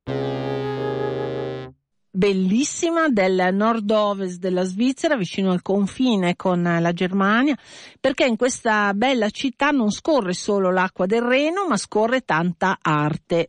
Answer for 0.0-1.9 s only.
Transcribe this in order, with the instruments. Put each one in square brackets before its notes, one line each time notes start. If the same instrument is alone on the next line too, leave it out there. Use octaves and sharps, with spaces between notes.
[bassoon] C#2 [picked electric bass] C3 [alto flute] G#4
[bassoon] D#2